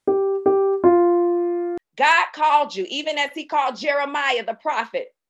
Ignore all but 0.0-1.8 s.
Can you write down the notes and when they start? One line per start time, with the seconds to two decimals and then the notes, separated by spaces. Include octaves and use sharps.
0.07 G4
0.46 G4
0.84 F4